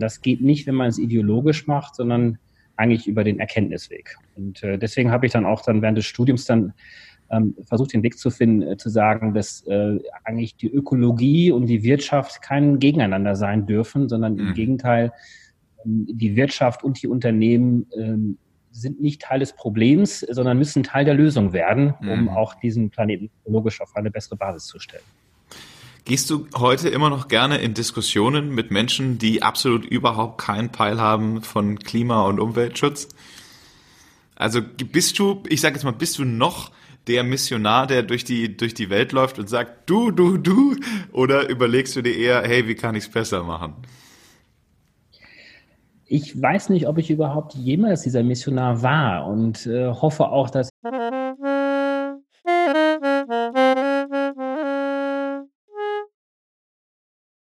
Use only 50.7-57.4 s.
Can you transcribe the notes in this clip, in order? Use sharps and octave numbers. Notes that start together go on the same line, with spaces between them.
A#3
C4
A#3
C4
C#4
F4
C#4
D#4
C#4
A#3
C4
C4
C#4
C#4
C4
D#4
C#4
G#4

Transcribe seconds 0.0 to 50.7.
Das geht nicht, wenn man es ideologisch macht, sondern eigentlich über den Erkenntnisweg. Und äh, deswegen habe ich dann auch dann während des Studiums dann ähm, versucht den Weg zu finden, äh, zu sagen, dass äh, eigentlich die Ökologie und die Wirtschaft kein Gegeneinander sein dürfen, sondern mhm. im Gegenteil, ähm, die Wirtschaft und die Unternehmen ähm, sind nicht Teil des Problems, sondern müssen Teil der Lösung werden, um mhm. auch diesen Planeten ökologisch auf eine bessere Basis zu stellen. Gehst du heute immer noch gerne in Diskussionen mit Menschen, die absolut überhaupt keinen Peil haben von Klima- und Umweltschutz? Also bist du, ich sage jetzt mal, bist du noch der Missionar, der durch die, durch die Welt läuft und sagt, du, du, du? Oder überlegst du dir eher, hey, wie kann ich es besser machen? Ich weiß nicht, ob ich überhaupt jemals dieser Missionar war und äh, hoffe auch, dass